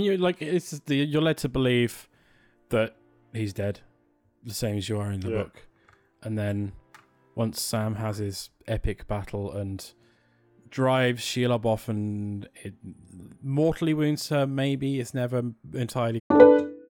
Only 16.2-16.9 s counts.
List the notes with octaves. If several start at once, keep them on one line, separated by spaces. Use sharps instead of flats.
D4 A4 B4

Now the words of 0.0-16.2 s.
you're like, it's the, you're led to believe that he's dead, the same as you are in the Yeah. book. And then once Sam has his epic battle and drives Shelob off and it mortally wounds her, maybe it's never entirely